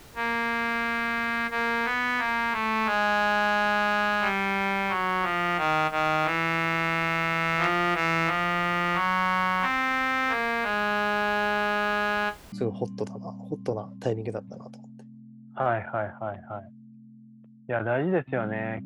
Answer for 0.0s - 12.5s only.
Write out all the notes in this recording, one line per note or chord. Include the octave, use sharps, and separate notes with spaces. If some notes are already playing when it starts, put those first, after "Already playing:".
A#3
A#3
B3
A#3
A3
G#3
G3
F#3
F3
D#3
D#3
E3
F3
E3
F3
F#3
C4
A#3
G#3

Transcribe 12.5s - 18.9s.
すごいホットだな、ホットなタイミングだったなと思って。はいはいはいはい。いや、大事ですよね。